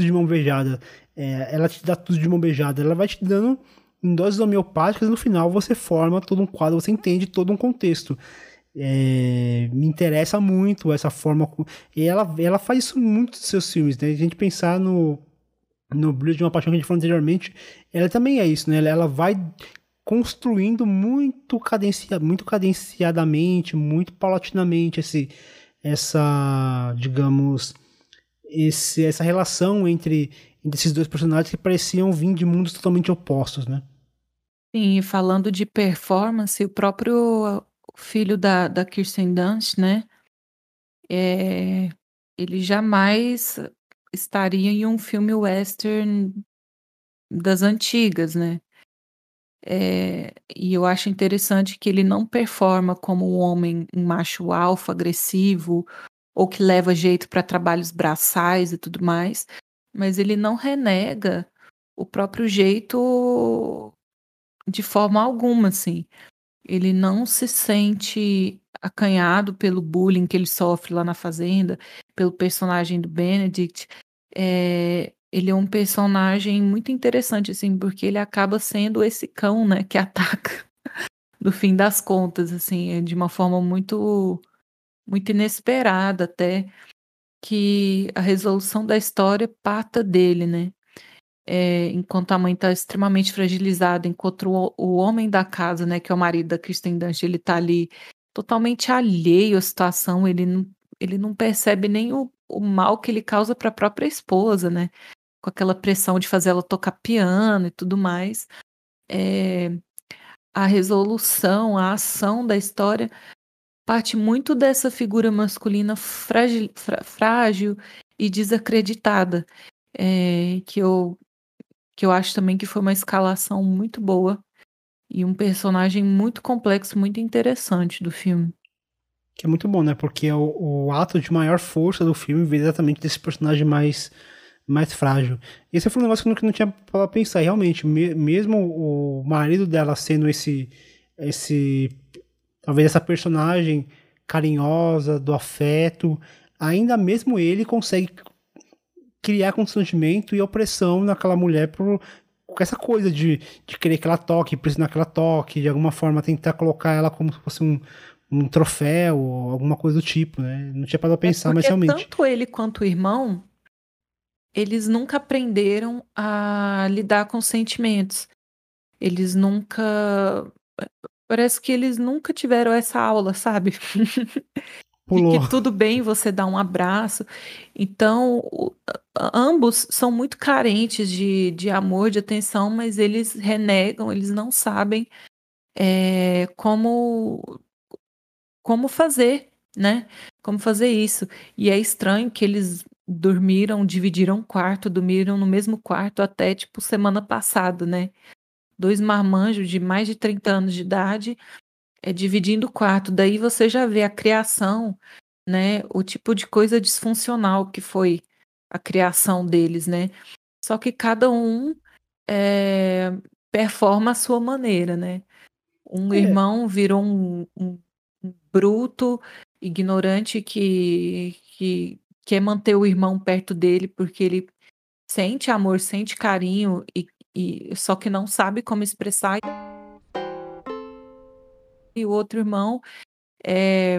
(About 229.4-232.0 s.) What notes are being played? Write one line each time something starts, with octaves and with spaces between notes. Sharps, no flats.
G#3 D4 D5
E3 G3 F#4 G4 C5
C4 A4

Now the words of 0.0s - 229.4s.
de mão beijada. É, ela te dá tudo de mão beijada. Ela vai te dando em doses homeopáticas e no final você forma todo um quadro, você entende todo um contexto. É, me interessa muito essa forma. E ela, ela faz isso muito nos seus filmes, né? A gente pensar no, no Brilho de uma Paixão que a gente falou anteriormente, ela também é isso, né? Ela, ela vai construindo muito, cadencia, muito cadenciadamente, muito paulatinamente esse, essa, digamos, esse, essa relação entre, entre esses dois personagens que pareciam vir de mundos totalmente opostos, né? Sim, e falando de performance, o próprio filho da, da Kirsten Dunst, né? É, ele jamais estaria em um filme western das antigas, né? É, e eu acho interessante que ele não performa como um homem, um macho alfa, agressivo, ou que leva jeito para trabalhos braçais e tudo mais, mas ele não renega o próprio jeito de forma alguma, assim. Ele não se sente acanhado pelo bullying que ele sofre lá na fazenda, pelo personagem do Benedict. É, ele é um personagem muito interessante, assim, porque ele acaba sendo esse cão, né, que ataca no fim das contas, assim, é de uma forma muito, muito inesperada até, que a resolução da história parta dele, né? É, enquanto a mãe está extremamente fragilizada, enquanto o, o, homem da casa, né, que é o marido da Kristen Dunst, ele está ali totalmente alheio à situação, ele não, ele não percebe nem o, o mal que ele causa para a própria esposa, né? Com aquela pressão de fazer ela tocar piano e tudo mais. É, a resolução, a ação da história parte muito dessa figura masculina frágil, frágil e desacreditada, é, que eu que eu acho também que foi uma escalação muito boa e um personagem muito complexo, muito interessante do filme. Que é muito bom, né? Porque o, o ato de maior força do filme vem exatamente desse personagem mais mais frágil. Esse foi um negócio que eu não, não tinha para pensar. Realmente, me, mesmo o marido dela sendo esse, esse, talvez essa personagem carinhosa, do afeto, ainda mesmo ele consegue criar constrangimento e opressão naquela mulher por com essa coisa de, de querer que ela toque, pressionar que ela toque, de alguma forma tentar colocar ela como se fosse um, um troféu ou alguma coisa do tipo, né? Não tinha para pensar, é mas realmente. Tanto ele quanto o irmão, eles nunca aprenderam a lidar com sentimentos. Eles nunca. Parece que eles nunca tiveram essa aula, sabe? Pulou. De que tudo bem você dar um abraço. Então, ambos são muito carentes de, de amor, de atenção, mas eles renegam, eles não sabem é, como, como fazer, né? Como fazer isso. E é estranho que eles dormiram, dividiram quarto, dormiram no mesmo quarto até tipo semana passada, né? Dois marmanjos de mais de 30 anos de idade é, dividindo o quarto. Daí você já vê a criação, né? O tipo de coisa disfuncional que foi a criação deles, né? Só que cada um é, performa a sua maneira, né? Um é. irmão virou um, um, um bruto, ignorante que, que quer manter o irmão perto dele porque ele sente amor, sente carinho e, e só que não sabe como expressar